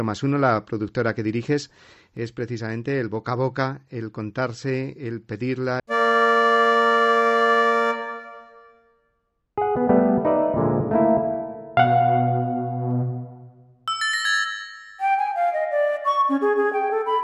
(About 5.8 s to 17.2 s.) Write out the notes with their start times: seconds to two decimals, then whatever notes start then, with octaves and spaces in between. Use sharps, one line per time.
5.90 A#3 D5
9.58 G#4 F#5
9.77 B3
9.89 G3 A3 B3
10.25 D#4 B4 D5 E5
10.56 A#2 D3 F3 G#3
10.91 A3 A#3 E4
11.77 B2 F5 F#5
13.88 E6
14.01 A6
14.13 A#6
14.25 G#6
15.00 G5
15.18 G#5
15.35 F5
15.53 D#5
15.71 D5
16.05 C#6
16.29 C#4
16.42 G#4
16.57 G#4
16.73 G5
16.91 A4
17.06 B5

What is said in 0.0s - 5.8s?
más uno, la productora que diriges, es precisamente el boca a boca, el contarse, el pedirla,